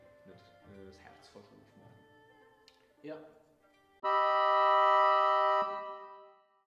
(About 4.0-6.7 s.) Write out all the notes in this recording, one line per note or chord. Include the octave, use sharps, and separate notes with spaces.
G4 D#5 B5 E6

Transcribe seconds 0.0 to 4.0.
nicht äh, das Herz aufmachen Ja.